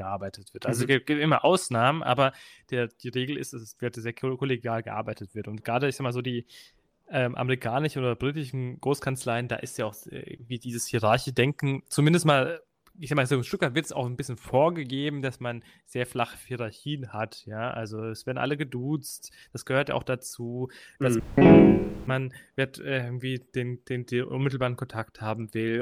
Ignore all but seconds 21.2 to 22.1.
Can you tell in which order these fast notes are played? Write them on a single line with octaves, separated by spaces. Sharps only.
C#3 F#3 E3 G#2